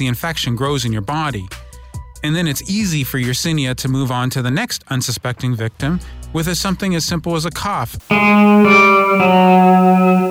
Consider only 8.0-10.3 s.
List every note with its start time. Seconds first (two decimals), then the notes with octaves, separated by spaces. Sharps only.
8.11 G#3
8.65 G3
9.20 F#3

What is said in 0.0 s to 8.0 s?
the infection grows in your body. And then it's easy for your Yersinia to move on to the next unsuspecting victim with a, something as simple as a cough,